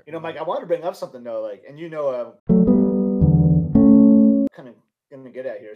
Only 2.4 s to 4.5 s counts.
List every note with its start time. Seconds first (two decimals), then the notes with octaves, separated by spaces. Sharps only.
2.49 F#3 A3
2.67 G3 B3
3.21 E2 D3
3.75 A3 C#4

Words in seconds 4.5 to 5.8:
kind of gonna get at here.